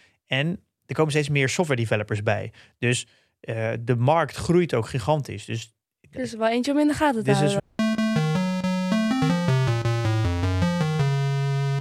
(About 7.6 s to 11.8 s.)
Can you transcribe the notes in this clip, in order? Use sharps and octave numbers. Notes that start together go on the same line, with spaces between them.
A3
A3
D#3
F#3
F#3
A3
C4
D#3
F3
C3
A#2
A#2
A2
F2
F#2
F3
D#3
C#3